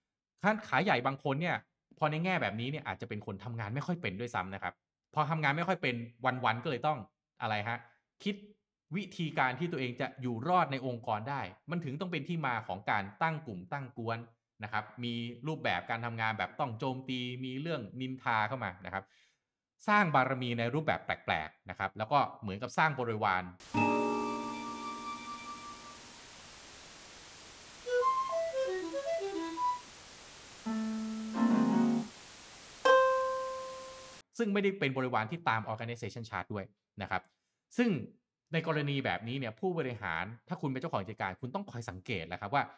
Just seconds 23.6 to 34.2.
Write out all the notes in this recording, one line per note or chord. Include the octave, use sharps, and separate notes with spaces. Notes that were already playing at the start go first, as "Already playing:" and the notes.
B2 A#3 D4 D#4 G#4 A#5 D6 E7
B4
C6
C6
E5
C5
F#4
E4
C#5
E5
G4
E4
B5
A3
A3 A#3 C4 D4 F4 C5
D#3 F#3 G#3 C4
G#3 A#3 F#4
C5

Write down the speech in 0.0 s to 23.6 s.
ขั้นขาใหญ่บางคนเนี่ยพอในแง่แบบนี้เนี่ยอาจจะเป็นคนทำงานไม่ค่อยเป็นด้วยซ้ำนะครับพอทำงานไม่ค่อยเป็นวันๆก็เลยต้องอะไรฮะคิดวิธีการที่ตัวเองจะอยู่รอดในองค์กรได้มันถึงต้องเป็นที่มาของการตั้งกลุ่มตั้งกวนนะครับ มีรูปแบบการทำงานแบบต้องโจมตี มีเรื่องนินทาเข้ามานะครับสร้างบารมีในรูปแบบแปลกๆนะครับแล้วก็เหมือนกับสร้างบริวาร